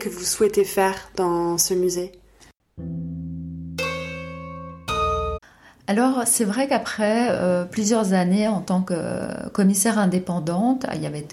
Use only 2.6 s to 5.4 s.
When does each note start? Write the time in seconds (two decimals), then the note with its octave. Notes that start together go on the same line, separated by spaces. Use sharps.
2.78 E2 E3 C4
3.79 C5 C#5
4.88 A#1 D#2 A4 D#5 D#6